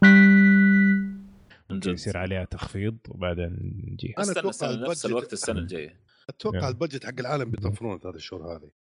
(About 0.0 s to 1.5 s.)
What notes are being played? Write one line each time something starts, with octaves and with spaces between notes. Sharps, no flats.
G3 F#6 B6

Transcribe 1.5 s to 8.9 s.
ممكن يصير عليها تخفيض وبعدين نجي. أنا أتوقع نفس الوقت السنة الجاية. أتوقع البدجت حق العالم بيطفرون ثلاث شهور هذه.